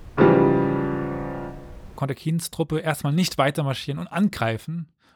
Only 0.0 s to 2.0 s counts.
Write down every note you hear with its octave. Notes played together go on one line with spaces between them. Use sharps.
G#2 C#3 E3 F3 G3